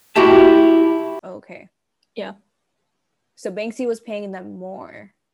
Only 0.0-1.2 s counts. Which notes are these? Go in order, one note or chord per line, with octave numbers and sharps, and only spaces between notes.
E4 F#4 G4 E5 A5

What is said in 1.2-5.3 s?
Oh, okay. Yeah. So Banksy was paying them more